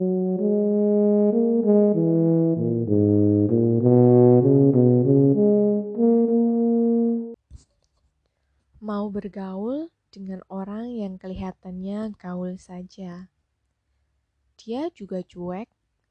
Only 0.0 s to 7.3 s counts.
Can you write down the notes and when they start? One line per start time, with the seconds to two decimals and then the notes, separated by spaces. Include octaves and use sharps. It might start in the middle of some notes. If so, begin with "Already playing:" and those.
Already playing: F#3
0.40 G#3
1.32 A#3
1.64 G#3
1.95 E3
2.57 A#2
2.87 G#2
3.50 A#2
3.81 B2
4.43 C#3
4.74 B2
5.05 C#3
5.35 G#3
5.97 A#3
6.28 A#3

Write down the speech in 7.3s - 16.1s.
Mau bergaul dengan orang yang kelihatannya gaul saja. Dia juga cuek